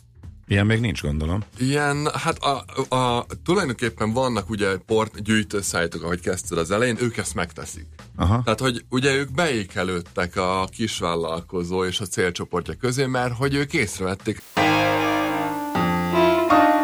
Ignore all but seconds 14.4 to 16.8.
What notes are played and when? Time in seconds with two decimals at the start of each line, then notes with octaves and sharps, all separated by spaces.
14.57 G#1 C5 G5 G#5 B6
14.96 D5 G#5
15.31 D4
15.75 F2
16.12 E4 F4
16.50 D4 D#4 F5 C#6 D#6